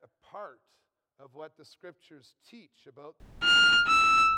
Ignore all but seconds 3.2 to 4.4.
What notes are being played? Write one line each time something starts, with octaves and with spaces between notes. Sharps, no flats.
F6
E6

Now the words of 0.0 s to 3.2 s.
a part of what the scriptures teach about